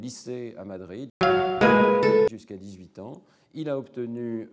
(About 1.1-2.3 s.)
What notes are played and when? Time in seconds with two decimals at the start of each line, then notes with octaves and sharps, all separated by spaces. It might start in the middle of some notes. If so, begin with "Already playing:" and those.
1.21 F#3 F5
1.61 G#3 A#3 B4 G#5
2.03 A4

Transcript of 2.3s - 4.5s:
jusqu'à 18 ans. Il a obtenu